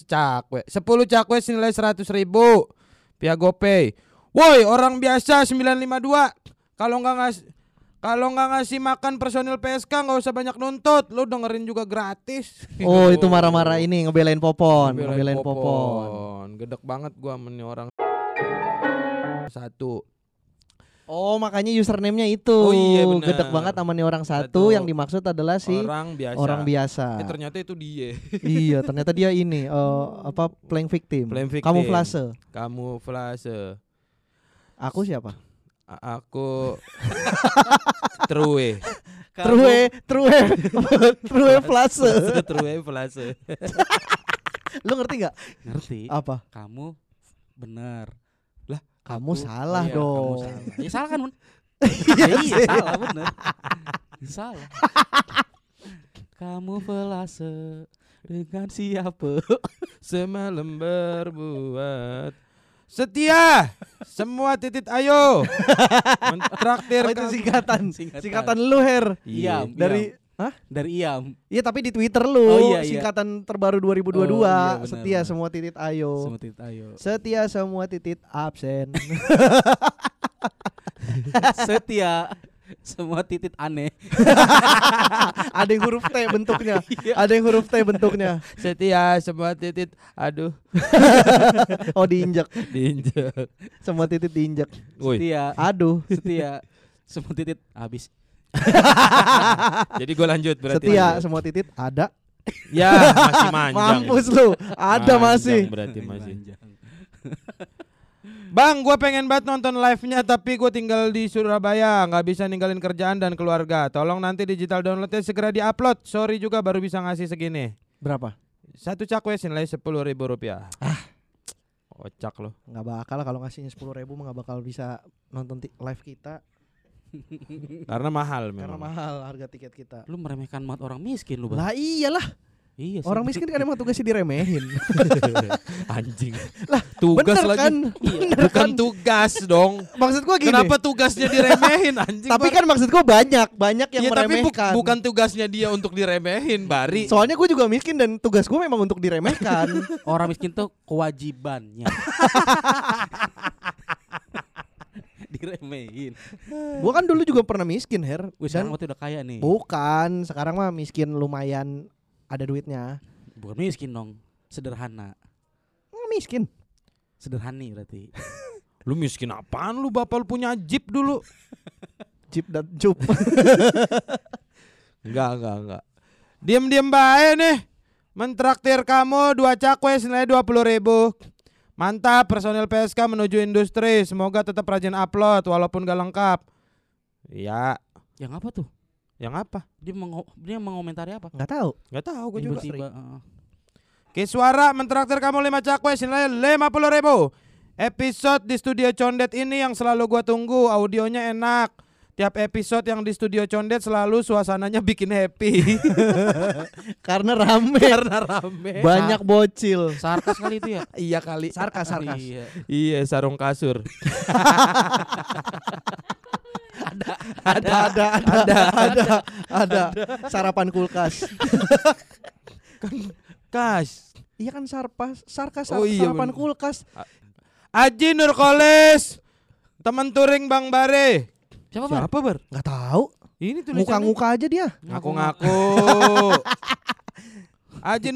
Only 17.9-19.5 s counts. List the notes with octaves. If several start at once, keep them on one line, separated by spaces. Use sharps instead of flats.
F#4 G#4 A#4 E5 G#5
E1 G#4 G#5 A#6 D7
E5 A5
C4 C#4 G#5 F#6 A#6
D3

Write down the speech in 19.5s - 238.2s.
satu. Oh, makanya username-nya itu. Oh, iya, benar. Gedek banget sama nih orang satu Satu. yang dimaksud adalah si orang biasa. orang biasa. Eh, ternyata itu dia. iya, ternyata dia ini eh, apa playing victim. Playing victim. Kamuflase. Kamuflase. Aku siapa? A- aku True. True, true, true flase. True flase. Lu ngerti nggak? Ngerti? Apa? Kamu benar. Kamu Aku- salah iya, dong. Kamu salah. Ya salah kan, Mun? iya, iya, salah bener. salah. Kamu velase dengan siapa? Semalam berbuat setia semua titit ayo mentraktir Oh, itu singkatan. Singkatan. Singkatan lu, Her. Iya, Dari Hah? dari Iam. Iya tapi di Twitter lu Oh, iya, iya. singkatan terbaru 2022 Oh, iya, setia semua titit ayo. Semua titit ayo. Setia semua titit absen. Setia semua titit aneh. Ada yang huruf T bentuknya. Iya. Ada yang huruf T bentuknya. setia semua titit aduh Oh diinjak. diinjak. Semua titit diinjak. Setia, Aduh. setia semua titit habis. jadi gue lanjut berarti. Setia semua titit ada. Ya, masih manjang. Mampus lu. Ada Manjang masih. Berarti masih. Panjang. Bang, gue pengen banget nonton live-nya tapi gue tinggal di Surabaya, nggak bisa ninggalin kerjaan dan keluarga. Tolong nanti digital downloadnya segera diupload. Sorry juga baru bisa ngasih segini. Berapa? Satu cakwe nilai sepuluh ribu rupiah. Ah, kocak loh. Nggak bakal kalau ngasihnya sepuluh ribu mah nggak bakal bisa nonton live kita Karena mahal karena memang. mahal harga tiket kita. Lu meremehkan mat orang miskin lu, Bang. Lah iyalah Iya sih. orang miskin kan emang tugasnya diremehin. Anjing. Lah, tugas Bener lagi. kan? Bener Bukan kan? tugas dong. Maksud gua gini. Kenapa tugasnya diremehin anjing? Tapi kan maksud gua banyak, banyak yang Iya, tapi bu- meremehkan. bukan tugasnya dia untuk diremehin, Bari. Soalnya gue juga miskin dan tugas gue memang untuk diremehkan. Orang miskin tuh kewajibannya. Diremehin. gue kan dulu juga pernah miskin, Her. Wih, sekarang waktu udah kaya nih. bukan, sekarang mah miskin lumayan ada duitnya. Bukan miskin dong. Sederhana. Nggak miskin. Sederhani berarti. Lu miskin apaan lu? Bapak lu punya jeep dulu. Jeep dan cup. Enggak, enggak, enggak. Diam-diam baik nih. Mentraktir kamu dua cakwe senilai dua puluh ribu. Mantap, personil PSK menuju industri. Semoga tetap rajin upload walaupun gak lengkap. Ya, Yang apa tuh? yang apa? Dia mengo dia mengomentari apa? Nggak tahu. Gak tahu gue juga. Heeh. Kiswara mentraktir kamu lima cakwe senilai lima puluh ribu. Episode di studio Condet ini yang selalu gua tunggu. Audionya enak. Tiap episode yang di studio Condet selalu suasananya bikin happy Karena rame. karena rame. Banyak bocil. Sarkas kali itu ya. Iya kali. Sarkas, sarkas. Iya. Iya sarung kasur. ada, ada, ada, ada, ada, ada. Sarapan kulkas. Kas. Iya kan sarpas, sarkas, Oh iya, sarapan bener. kulkas. Aji Nurkolis. Teman touring Bang Bare. Siapa bar? Siapa bar? Nggak tahu. Ini tulisannya. Muka-muka aja dia. Ngaku-ngaku. Aji